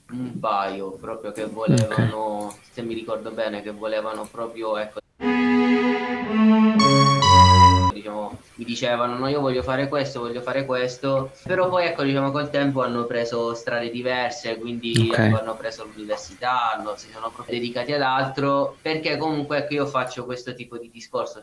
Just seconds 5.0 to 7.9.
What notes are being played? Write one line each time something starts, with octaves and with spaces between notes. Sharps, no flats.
B3 G#4
A3
C#3 C#6
F#2 B5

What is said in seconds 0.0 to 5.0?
un paio proprio che volevano, se mi ricordo bene, che volevano proprio, ecco,